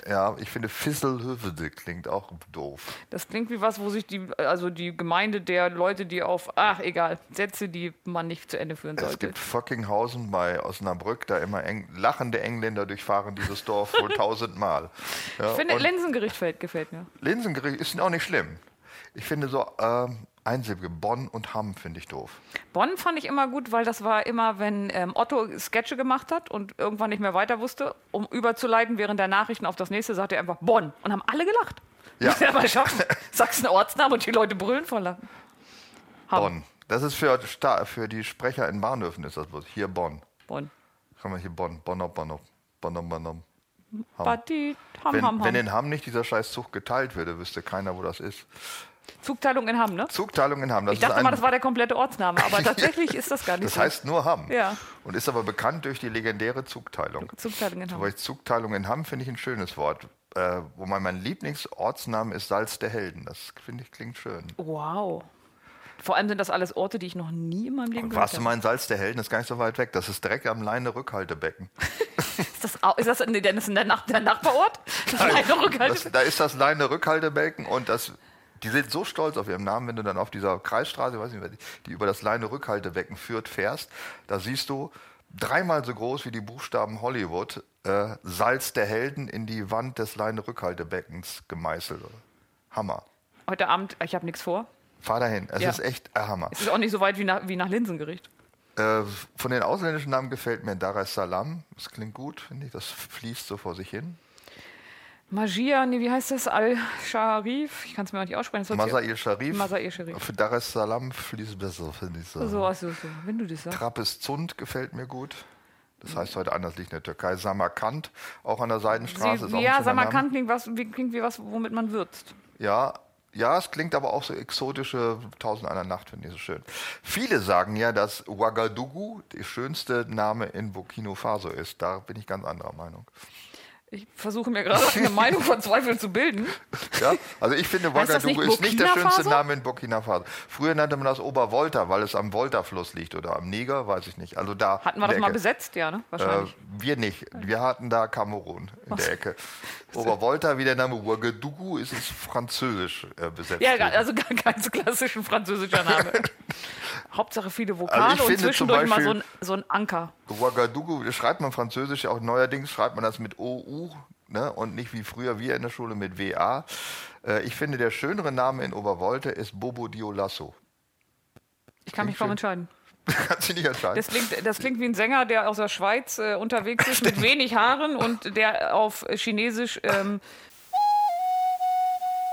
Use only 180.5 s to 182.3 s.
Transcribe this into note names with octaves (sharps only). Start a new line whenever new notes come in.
F#5
G#5
F5
F#5
F#5
F#5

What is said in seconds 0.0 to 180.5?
Ich, ja, ich finde Fisselhövede klingt auch doof. Das klingt wie was, wo sich die, also die Gemeinde der Leute, die auf, ach egal, Sätze, die man nicht zu Ende führen Es sollte. gibt Fuckinghausen bei Osnabrück, da immer eng, lachende Engländer durchfahren dieses Dorf wohl tausendmal. Ja, Ich finde, Linsengericht gefällt, gefällt mir. Linsengericht ist auch nicht schlimm. Ich finde so ähm, einsilbige Bonn und Hamm finde ich doof. Bonn fand ich immer gut, weil das war immer, wenn ähm, Otto Sketche gemacht hat und irgendwann nicht mehr weiter wusste, um überzuleiten während der Nachrichten auf das nächste, sagte er einfach Bonn. Und haben alle gelacht. Ja. Er mal schaffen. Sagst einen Ortsnamen und die Leute brüllen vor Lachen. Hamm. Bonn. Das ist für, für die Sprecher in Bahnhöfen ist das bloß. Hier Bonn. Bonn. Kann man hier Bonn, Bonner, Bonner, Bonner, Bonner. Badi, Hamm, Wenn, Hamm, wenn Hamm. in Hamm nicht dieser scheiß Zug geteilt würde, wüsste keiner, wo das ist. Zugteilung in Hamm, ne? Zugteilung in Hamm. Das Ich dachte mal, das war der komplette Ortsname, aber tatsächlich ist das gar nicht Das so. heißt nur Hamm. Ja. Und ist aber bekannt durch die legendäre Zugteilung. Zugteilung in Hamm. Aber Zugteilung in Hamm finde ich ein schönes Wort. Äh, wo mein, mein Lieblingsortsname ist Salz der Helden. Das finde ich klingt schön. Wow. Vor allem sind das alles Orte, die ich noch nie in meinem Leben gehört Warst du habe. mal in Salz der Helden? Das ist gar nicht so weit weg. Das ist direkt am Leine-Rückhaltebecken. Ist das, ist das, nee, das ist der, Nach der Nachbarort? Das Das, Rückhalte. da ist das Leine-Rückhaltebecken und das, die sind so stolz auf ihren Namen, wenn du dann auf dieser Kreisstraße, weiß nicht, die über das Leine-Rückhaltebecken führt, fährst, da siehst du dreimal so groß wie die Buchstaben Hollywood äh, Salz der Helden in die Wand des Leine-Rückhaltebeckens gemeißelt. Hammer. Heute Abend, ich habe nichts vor. Fahr dahin. Es Ja. ist echt ein Hammer. Es ist auch nicht so weit wie nach, wie nach Linsengericht. Äh, von den ausländischen Namen gefällt mir Dar es Salaam. Das klingt gut, finde ich. Das fließt so vor sich hin. Magia, nee, wie heißt das? Al-Sharif? Ich kann es mir nicht aussprechen. Masail Sharif. Masail Sharif. Für Dar es Salaam fließt besser, finde ich so. So, also, so, wenn du das sagst. Trappes Zund gefällt mir gut. Das heißt heute anders, liegt in der Türkei. Samarkand, auch an der Seidenstraße. ist auch Sie, ja, Samarkand klingt, was, wie, klingt wie was, womit man würzt. Ja, ja, es klingt aber auch so exotische Tausend einer Nacht, finde ich so schön. Viele sagen ja, dass Ouagadougou der schönste Name in Burkina Faso ist. Da bin ich ganz anderer Meinung. Ich versuche mir gerade eine Meinung von Zweifeln zu bilden. Ja, also ich finde, Ouagadougou ist nicht der schönste? Name in Burkina Faso. Früher nannte man das Obervolta, weil es am Volta-Fluss liegt oder am Niger, weiß ich nicht. Also da Hatten wir das der mal Ecke. besetzt? Ja, ne? Äh, Wahrscheinlich. wir nicht. Wir hatten da Kamerun in der Ecke. Obervolta, wie der Name Ouagadougou, ist es französisch äh, besetzt. ja, also gar kein so klassischen französischer Name. Hauptsache viele Vokale Also und zwischendurch mal so Beispiel- ein, so ein Anker. Ouagadougou, schreibt man französisch auch neuerdings, schreibt man das mit OU ne? und nicht wie früher wir in der Schule mit WA. Äh, ich finde, der schönere Name in Obervolta ist Bobo Diolasso. Ich kann mich kaum entscheiden. Kannst du nicht entscheiden. Das klingt, das klingt wie ein Sänger, der aus der Schweiz äh, unterwegs ist, mit wenig Haaren und der auf Chinesisch ähm,